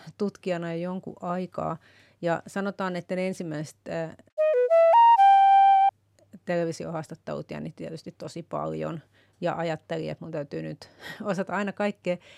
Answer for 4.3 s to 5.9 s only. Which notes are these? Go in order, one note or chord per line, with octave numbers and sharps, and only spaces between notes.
D#5
B4
E5
A#5
G5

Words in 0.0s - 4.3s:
tutkijana jo jonkun aikaa. Ja sanotaan, että ne ensimmäiset